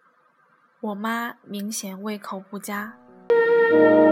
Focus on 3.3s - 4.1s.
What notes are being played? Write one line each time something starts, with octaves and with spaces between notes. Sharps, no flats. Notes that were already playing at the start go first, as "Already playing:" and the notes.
Already playing: A#4
A#2 G#3 D#4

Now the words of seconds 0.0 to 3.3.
我妈明显胃口不佳，